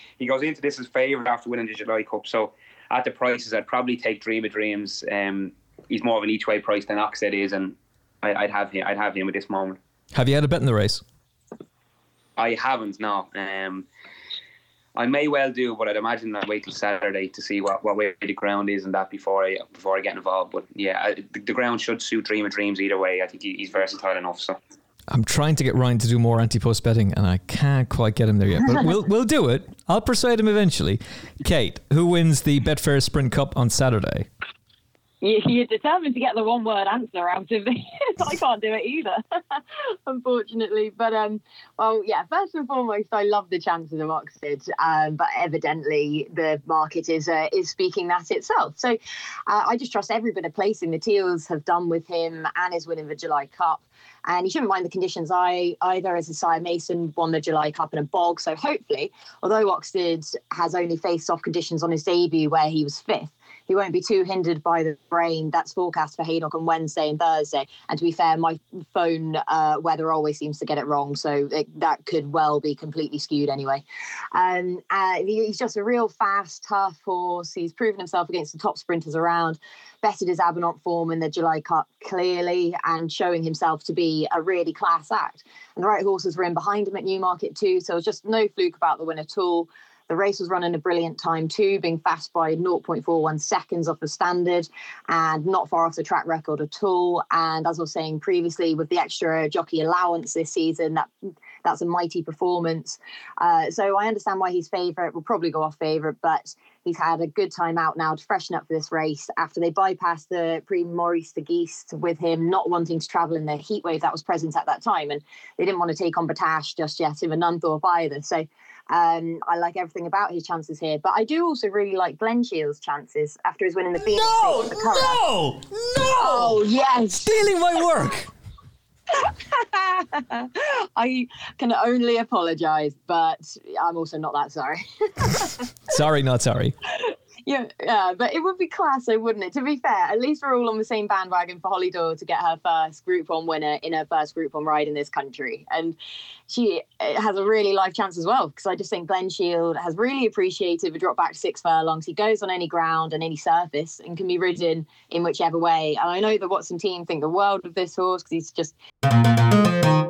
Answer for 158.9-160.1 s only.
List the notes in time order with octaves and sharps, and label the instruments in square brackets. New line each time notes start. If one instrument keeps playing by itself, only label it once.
[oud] C#3
A#2
A#2
A#2
G#3
F3
D#3